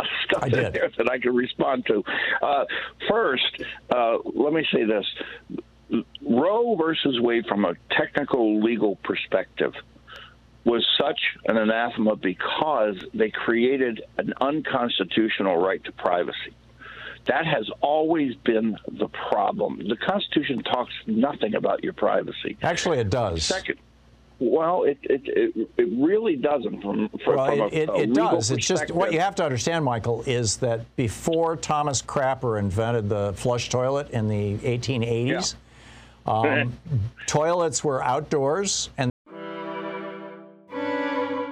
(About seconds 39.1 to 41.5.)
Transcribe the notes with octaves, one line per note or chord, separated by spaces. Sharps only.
E3 G3
C#4 D4 B4